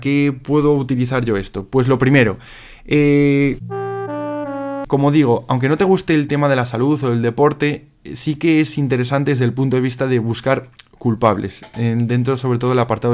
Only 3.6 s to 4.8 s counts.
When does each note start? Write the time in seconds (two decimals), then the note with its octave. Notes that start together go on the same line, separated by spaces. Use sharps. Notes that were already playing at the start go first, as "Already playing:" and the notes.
Already playing: A#2 F3
3.71 G4
4.08 D4
4.45 C#4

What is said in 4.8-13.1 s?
como digo, aunque no te guste el tema de la salud o el deporte, sí que es interesante desde el punto de vista de buscar culpables, dentro sobre todo del apartado